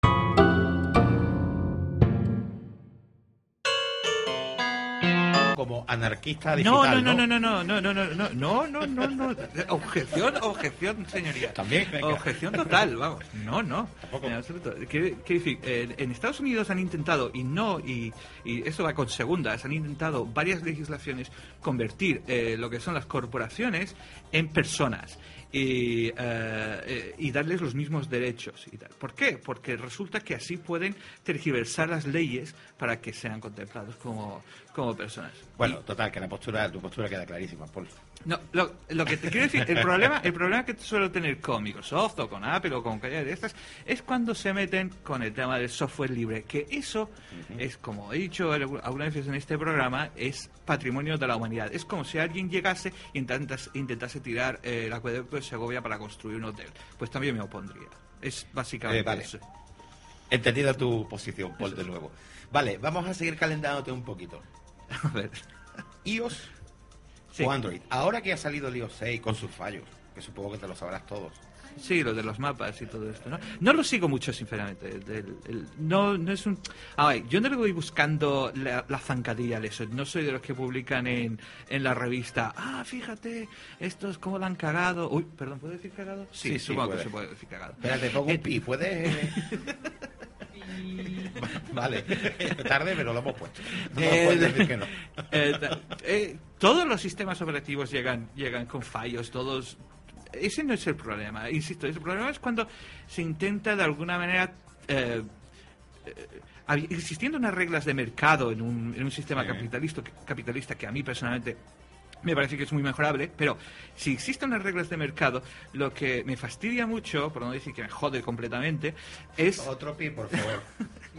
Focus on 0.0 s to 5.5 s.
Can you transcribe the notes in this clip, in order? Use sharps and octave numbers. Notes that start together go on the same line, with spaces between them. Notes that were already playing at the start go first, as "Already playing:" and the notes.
F#2 A2 C#3 F3 C#4 B5 C#6 D#6
F2 E4 G4 E5 F#6
A1 A#2 F#3 D4 D6
A2 G3 A#3
A#4 C5 C#5 F#6 F#7
A4 A#4 D5
C3 C6
B3 B5 G#6 C7
F3
C#3 A3 D#6 A6 E7